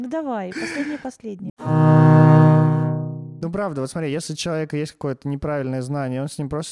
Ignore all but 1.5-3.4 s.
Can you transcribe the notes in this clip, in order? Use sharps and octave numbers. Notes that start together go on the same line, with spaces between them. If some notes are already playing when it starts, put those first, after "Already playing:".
B2 D#3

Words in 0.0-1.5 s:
Ну давай, последнее, последнее.